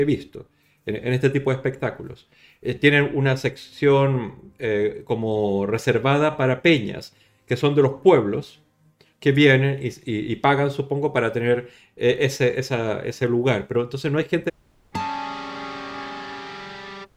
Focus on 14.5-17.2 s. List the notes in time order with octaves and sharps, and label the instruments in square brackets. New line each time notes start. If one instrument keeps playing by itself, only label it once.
[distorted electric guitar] G3 G#4 [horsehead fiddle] C#4 [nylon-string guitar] A5